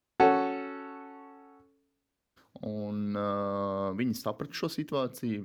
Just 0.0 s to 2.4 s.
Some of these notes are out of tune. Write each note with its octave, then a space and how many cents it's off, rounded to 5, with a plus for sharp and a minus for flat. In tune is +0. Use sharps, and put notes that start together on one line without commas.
C#4 +0 F#4 +0 A4 +0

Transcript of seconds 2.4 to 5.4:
Un, uh, viņi saprata šo situāciju.